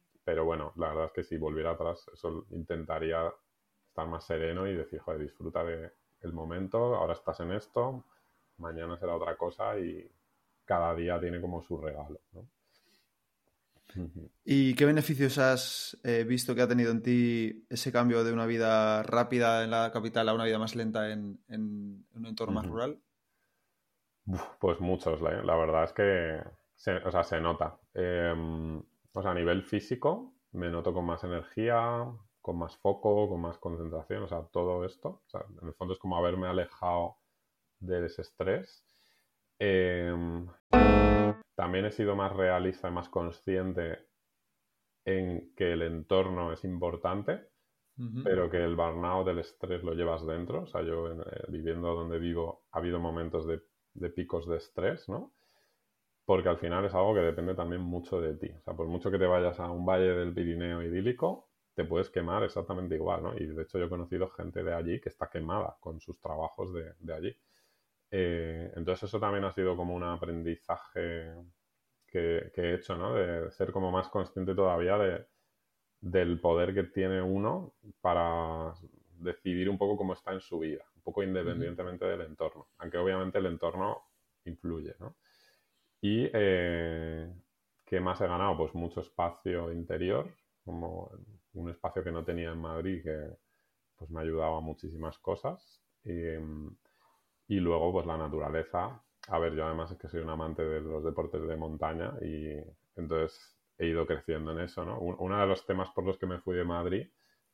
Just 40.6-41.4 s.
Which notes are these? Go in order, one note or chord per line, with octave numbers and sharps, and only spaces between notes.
A#1 G#2 A3 B3